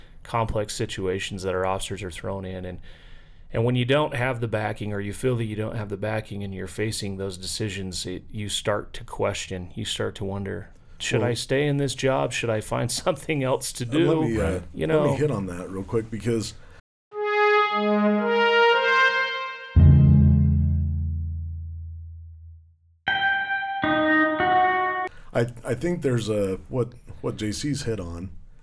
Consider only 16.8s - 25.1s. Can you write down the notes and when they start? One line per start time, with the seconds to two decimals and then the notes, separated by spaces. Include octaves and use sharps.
17.13 G#4
17.73 G#3
18.20 A#4
18.72 C5
19.76 E2 C#3 G#3
23.08 G5
23.84 D#4
24.40 F#4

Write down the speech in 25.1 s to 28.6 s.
I I think there's a what what JC's hit on